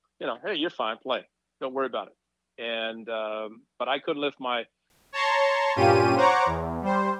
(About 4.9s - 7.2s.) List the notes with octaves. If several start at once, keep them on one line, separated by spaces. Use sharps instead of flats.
C#5 A5 A#5 C6 C#6
G2 A#2 C#4 F4 G4 D#7
C5 C#5 F#5 A#5 C#6 D6
E2
G3 C5